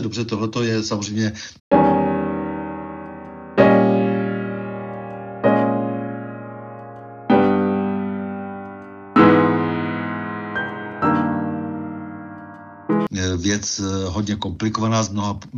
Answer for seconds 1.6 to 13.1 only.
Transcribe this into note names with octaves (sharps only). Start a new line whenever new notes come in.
E2 D#3 G3 C#4 G#5
A#2 G3 C#4 D#5
A#2 G#3 C#4 D#5
G2 G3 B3 G5
G#2 E3 G#3 B3 E6
G6
G2 D#3 A#3 E6
E3 G#3